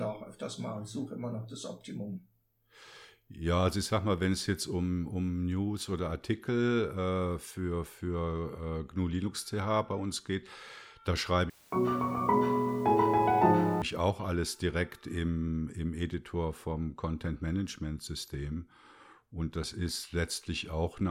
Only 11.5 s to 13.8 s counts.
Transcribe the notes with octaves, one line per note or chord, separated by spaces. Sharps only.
B2 F#3 C#6
D6
C#6
D6
B2 G#3 B5
A2 G#3 G#5
B5
G#5
F#5
G#2 F3 G#3 A5